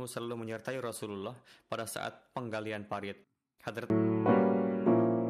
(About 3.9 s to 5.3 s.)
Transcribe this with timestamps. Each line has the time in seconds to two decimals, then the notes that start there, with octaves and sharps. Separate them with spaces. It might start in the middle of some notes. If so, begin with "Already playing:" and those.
Already playing: A2 F#3 A3
4.26 G3 A#3 C#4 F#4 B4
4.86 A#2 F3 A#3 C#4 E4